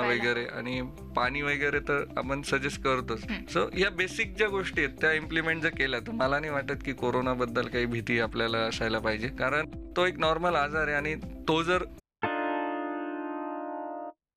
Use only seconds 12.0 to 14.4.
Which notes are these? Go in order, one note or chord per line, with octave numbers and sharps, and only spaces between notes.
D4 D#4 F4 A4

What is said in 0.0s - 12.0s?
वगैरे आणि पाणी वगैरे तर आपण सजेस्ट करतोच. सो या बेसिक ज्या गोष्टी आहेत त्या इम्प्लिमेंट जर केल्या तर मला नाही वाटत की कोरोनाबद्दल काही भीती आपल्याला असायला पाहिजे. कारण तो एक नॉर्मल आजार आहे आणि तो जर